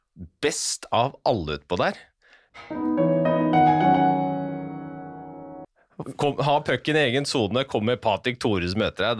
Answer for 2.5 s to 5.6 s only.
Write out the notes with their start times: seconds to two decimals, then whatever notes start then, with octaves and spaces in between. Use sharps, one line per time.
2.71 B3 D#4
2.97 E3 C#5
3.25 B3 D#4 D#5
3.53 D#3 F#5
3.67 G#5
3.80 F#3 C#4 F#5
3.94 F#5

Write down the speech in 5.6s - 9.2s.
Kom, ha pucken i egen sone, kommer Patrick som møter deg.